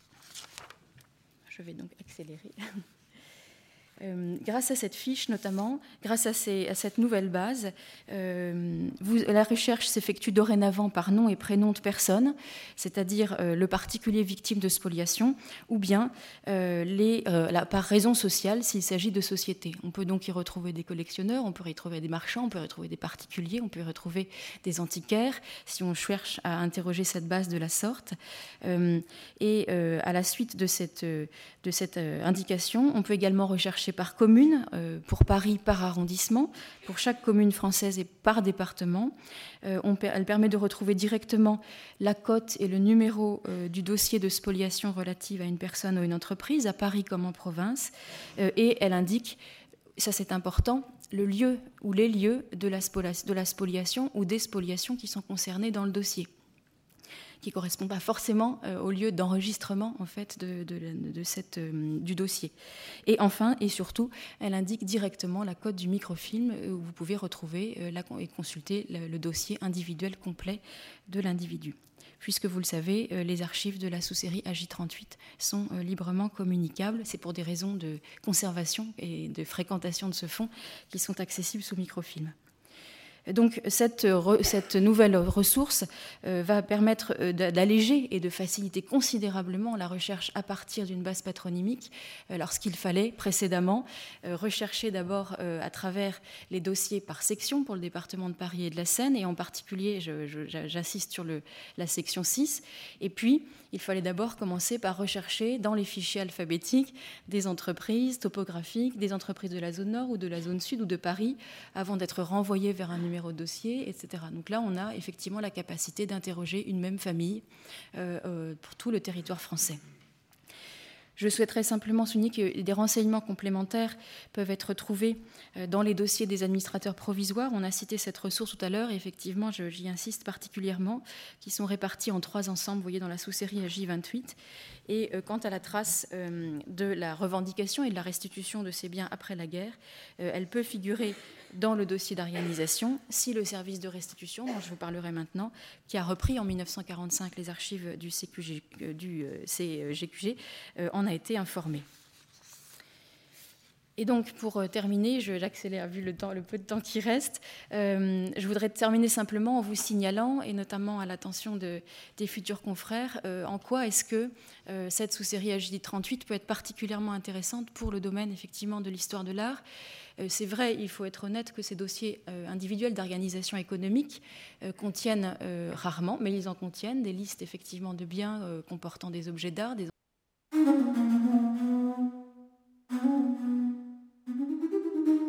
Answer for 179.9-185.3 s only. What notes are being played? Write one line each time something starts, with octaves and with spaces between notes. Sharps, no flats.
D#4
C#4
B3
A#3
A#3
B3
A#3
B3
B3
C#4
B3
B3
B3
C#4
D#4
E4
G4
E4
D#4
D#4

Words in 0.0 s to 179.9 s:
Je vais donc accélérer. Euh, grâce à cette fiche notamment, grâce à, cette nouvelle base, euh, la recherche s'effectue dorénavant par nom et prénom de personne, c'est-à-dire euh, le particulier victime de spoliation, ou bien par raison sociale s'il s'agit de société. On peut donc y retrouver des collectionneurs, on peut y retrouver des marchands, on peut y retrouver des particuliers, on peut y retrouver des antiquaires, si on cherche à interroger cette base de la sorte. et à la suite de cette, de cette indication, on peut également rechercher par commune, euh, pour Paris par arrondissement, pour chaque commune française et par département. Euh, elle permet de retrouver directement la cote et le numéro euh, du dossier de spoliation relative à une personne ou une entreprise, à Paris comme en province, et elle indique, ça c'est important, le lieu ou les lieux de la, spoliation ou des spoliations qui sont concernés dans le dossier qui ne correspond pas forcément euh, au lieu d'enregistrement en fait euh, du dossier. Et enfin et surtout, elle indique directement la code du microfilm euh, où vous pouvez retrouver et consulter le, dossier individuel complet de l'individu puisque vous le savez, les archives de la sous-série AJ38 sont librement communicables. C'est pour des raisons de conservation et de fréquentation de ce fonds qui sont accessibles sous microfilm. Donc cette, nouvelle ressource euh, va permettre euh, d'alléger et de faciliter considérablement la recherche à partir d'une base patronymique, euh, lorsqu'il fallait précédemment rechercher d'abord à travers les dossiers par section pour le département de Paris et de la Seine, et en particulier, j'insiste sur la section 6, et puis il fallait d'abord commencer par rechercher dans les fichiers alphabétiques des entreprises topographiques, des entreprises de la zone nord ou de la zone sud ou de Paris, avant d'être renvoyé vers un numéro de dossier, etc. Donc là, on a effectivement la capacité d'interroger une même famille euh, euh, pour tout le territoire français. Je souhaiterais simplement souligner que des renseignements complémentaires peuvent être trouvés euh, dans les dossiers des administrateurs provisoires. On a cité cette ressource tout à l'heure, et effectivement, j'y insiste particulièrement, qui sont répartis en trois ensembles, vous voyez, dans la sous-série J28. Et euh, quant à la trace euh, de la revendication et de la restitution de ces biens après la guerre, elle peut figurer dans le dossier d'arianisation si le service de restitution, dont je vous parlerai maintenant, qui a repris en 1945 les archives du, CQG, du CGQG, en a été informé. Et donc, pour euh, terminer, j'accélère vu le, peu de temps qui reste, euh, je voudrais terminer simplement en vous signalant, et notamment à l'attention de, des futurs confrères, euh, en quoi est-ce que cette sous-série HD 38 peut être particulièrement intéressante pour le domaine effectivement de l'histoire de l'art euh, c'est vrai, il faut être honnête que ces dossiers euh, individuels d'organisation économique euh, contiennent rarement, mais ils en contiennent des listes effectivement de biens comportant des objets d'art, des